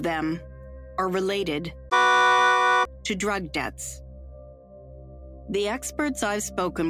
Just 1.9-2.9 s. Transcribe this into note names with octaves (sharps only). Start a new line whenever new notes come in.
F#4 B4 D6